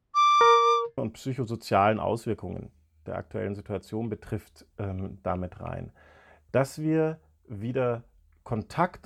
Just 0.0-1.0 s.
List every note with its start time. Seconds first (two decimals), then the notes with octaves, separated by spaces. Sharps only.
0.15 D6
0.41 A#4